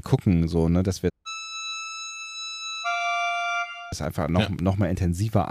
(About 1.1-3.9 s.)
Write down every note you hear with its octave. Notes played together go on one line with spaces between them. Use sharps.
E6
F5 D6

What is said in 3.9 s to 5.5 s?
es einfach noch, ja. noch mal intensiver